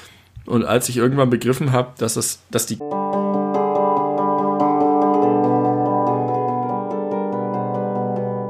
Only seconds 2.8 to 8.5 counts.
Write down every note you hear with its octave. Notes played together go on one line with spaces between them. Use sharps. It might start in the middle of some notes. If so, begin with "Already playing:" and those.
Already playing: D3 A4
G3
G3
D3
D3 G#4
G3
D3
G3
G3
D3
D3
G3
G#4
B2 A4
B2
B2
G3
B2 G#4
B2
G#4
B2
A#4
G3
G3 A4
G3 A#4
B2 B4
B2 C5
G3 B4
B2
B2